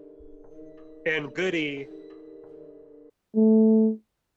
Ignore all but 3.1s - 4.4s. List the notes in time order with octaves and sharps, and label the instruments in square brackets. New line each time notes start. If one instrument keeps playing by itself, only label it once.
[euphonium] A3